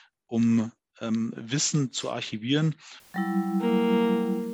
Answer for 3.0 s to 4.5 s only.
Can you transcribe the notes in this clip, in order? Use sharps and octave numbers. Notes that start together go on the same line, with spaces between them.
F#3 G3 E4
A#3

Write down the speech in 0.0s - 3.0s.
um ähm, Wissen zu archivieren